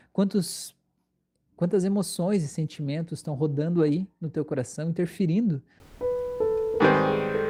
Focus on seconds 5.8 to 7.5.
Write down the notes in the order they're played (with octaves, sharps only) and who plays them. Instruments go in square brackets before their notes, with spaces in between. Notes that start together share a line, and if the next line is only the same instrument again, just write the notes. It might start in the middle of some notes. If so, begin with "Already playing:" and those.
[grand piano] B4
A4
A#4
[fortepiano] G#2 D#3 G3 C4 [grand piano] B4
[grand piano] G#4
A4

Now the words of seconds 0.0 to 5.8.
Quantos, quantas emoções e sentimentos estão rodando aí no teu coração, interferindo